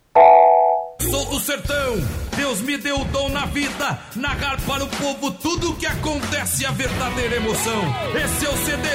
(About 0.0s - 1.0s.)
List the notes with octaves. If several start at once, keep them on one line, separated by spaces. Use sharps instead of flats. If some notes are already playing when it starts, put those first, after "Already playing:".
B4 E5 F#5 G#5 A5